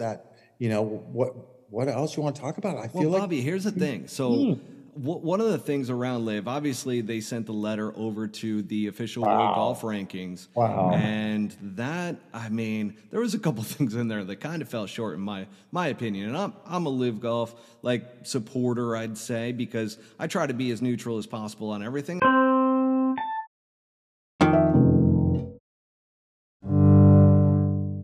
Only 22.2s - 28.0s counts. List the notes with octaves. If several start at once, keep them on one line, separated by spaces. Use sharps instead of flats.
C4 C5
A5
F2 D#3
E5
F1 F#2 A3
G2 D3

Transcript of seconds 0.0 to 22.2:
That you know what what else you want to talk about? I feel well, Bobby, here's the thing. So. Hmm. One of the things around LIV obviously they sent the letter over to the official wow. world golf rankings wow and that i mean there was a couple things in there that kind of fell short in my my opinion and i'm i'm a LIV golf like supporter i'd say because i try to be as neutral as possible on everything